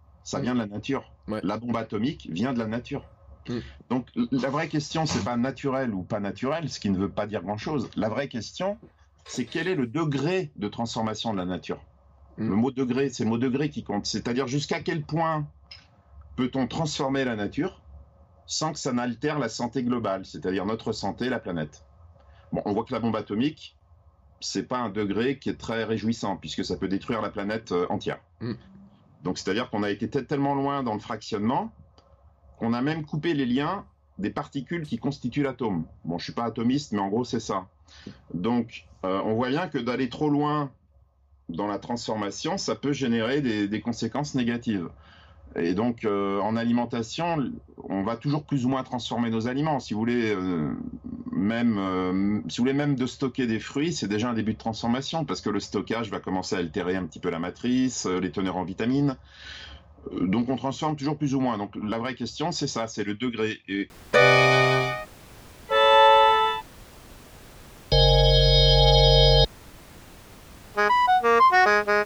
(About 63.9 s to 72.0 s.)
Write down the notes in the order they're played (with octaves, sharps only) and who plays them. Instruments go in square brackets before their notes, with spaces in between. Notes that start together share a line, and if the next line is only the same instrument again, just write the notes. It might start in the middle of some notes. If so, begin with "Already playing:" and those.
[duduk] C3 [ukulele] B4 D5 [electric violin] D#5 [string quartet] F#5 G#5 D6
[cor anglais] A4 [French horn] C#5 [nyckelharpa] A5 B5
[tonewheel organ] G1 C#3 A#4 C5 D#5 G#5
[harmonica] G#3
B5
F#5
A#3
C6
F#4
G#3
G#3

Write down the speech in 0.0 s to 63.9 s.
ça mm. vient de la nature. La bombe atomique vient de la nature. Mm. Donc la vraie question, c'est pas naturel ou pas naturel, ce qui ne veut pas dire grand-chose. La vraie question, c'est quel est le degré de transformation de la nature. Mm. Le mot degré, c'est le mot degré qui compte. C'est-à-dire jusqu'à quel point peut-on transformer la nature sans que ça n'altère la santé globale, c'est-à-dire notre santé, la planète. Bon, on voit que la bombe atomique, c'est pas un degré qui est très réjouissant puisque ça peut détruire la planète euh, entière. Mm. Donc, c'est-à-dire qu'on a été tellement loin dans le fractionnement qu'on a même coupé les liens des particules qui constituent l'atome. Bon, je suis pas atomiste, mais en gros, c'est ça. Donc, euh, on voit bien que d'aller trop loin dans la transformation, ça peut générer des, conséquences négatives. Et donc, euh, en alimentation, on va toujours plus ou moins transformer nos aliments. Si vous voulez, euh, même, si vous voulez même de stocker des fruits, c'est déjà un début de transformation parce que le stockage va commencer à altérer un petit peu la matrice, les teneurs en vitamines. Donc, on transforme toujours plus ou moins. Donc, la vraie question, c'est ça, c'est le degré.